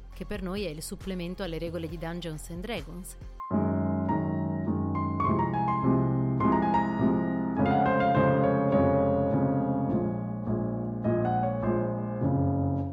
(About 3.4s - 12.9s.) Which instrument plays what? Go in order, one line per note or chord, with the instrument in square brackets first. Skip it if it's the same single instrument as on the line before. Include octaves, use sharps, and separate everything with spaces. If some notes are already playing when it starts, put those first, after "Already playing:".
Already playing: [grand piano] C6
F#2 D#3 G#3
F#2 D#3 G#3 A#5
F#2 D#3 G#3
C6
C#6
C2 C3 F3 G#3 C6
A#5
G#5
C6
C2 C3 F3 G#3
C2 C3 F3 G#3 C6
A#5
G#5
A#5
C2 C3 F3 G#3
F1 F2 C#3 G#3 G#5
F5
F#5
C5
F5
F1 F2 C#3 G#3 C5
C#5
F1 F2 C#3 G#3 C#5
F1 F2 C#3 G#3
A#1 A#2 F3 G#3
A#1 A#2 F3 G#3
A#1 A#2 F3 G#3 D#5
F#5
C#5
A#1 A#2 F3 G#3 C5
F#1 F2 C#3